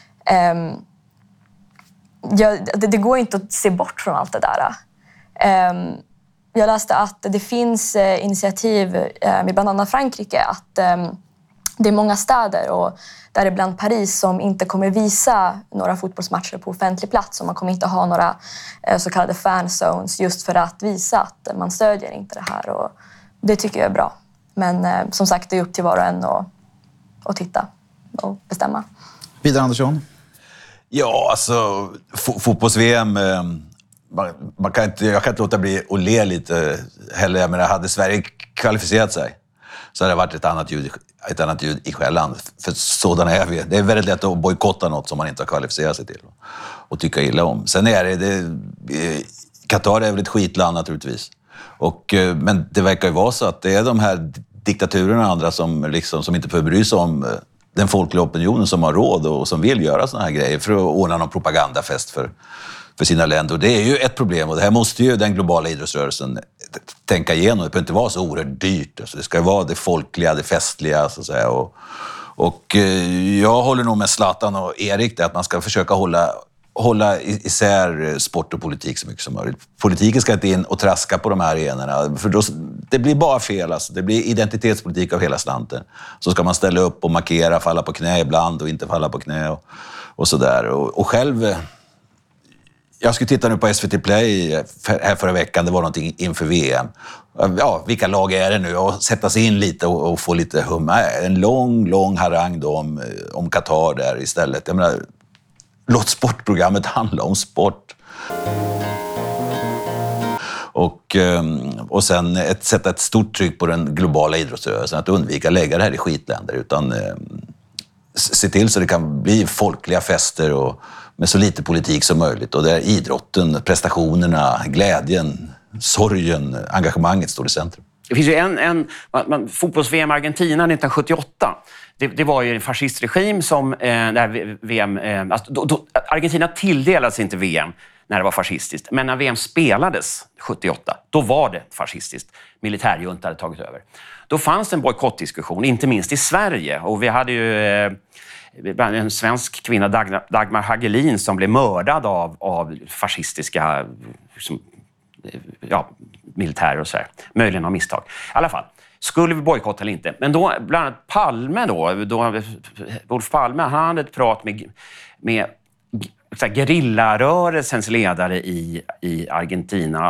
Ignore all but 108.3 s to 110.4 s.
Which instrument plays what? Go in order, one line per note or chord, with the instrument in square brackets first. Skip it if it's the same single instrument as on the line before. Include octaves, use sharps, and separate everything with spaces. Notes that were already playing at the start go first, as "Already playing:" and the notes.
Already playing: [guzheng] F2 G#3 D4 F4
[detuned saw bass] G#2 [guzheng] F3
[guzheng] G#3 D#4 G#4
[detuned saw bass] A#2 [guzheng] F3
[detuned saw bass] B2
[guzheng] G#3 D#4 G#4
[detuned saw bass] A#2
[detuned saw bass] A#2 [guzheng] F3
[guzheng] G#3 D#4 A#4